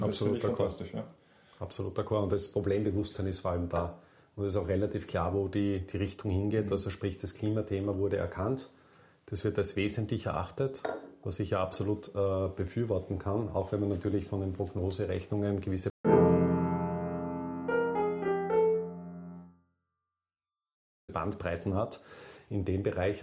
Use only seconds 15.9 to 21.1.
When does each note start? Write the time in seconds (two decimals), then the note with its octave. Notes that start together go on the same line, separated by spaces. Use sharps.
16.04 F2 C3 E3 G#3 A4
17.68 A#4
17.95 G#4
18.22 G4
18.50 A4